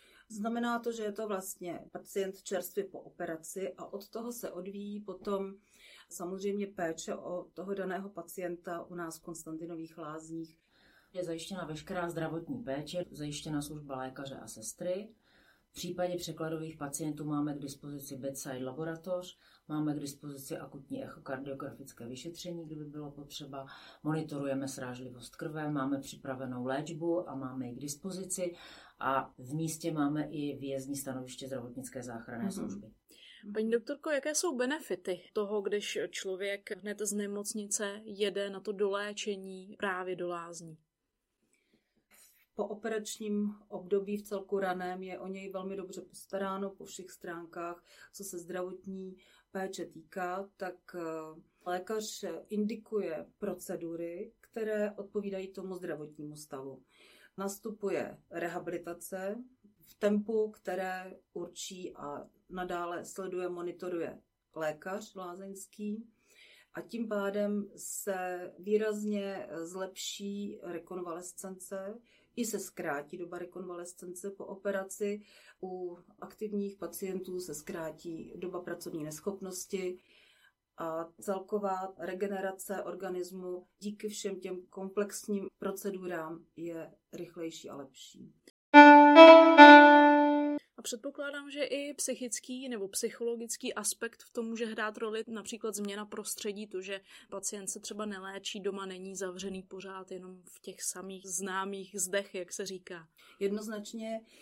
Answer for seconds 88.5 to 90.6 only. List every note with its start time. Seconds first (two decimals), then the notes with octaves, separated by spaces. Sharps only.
88.74 D4
89.16 E4
89.58 D4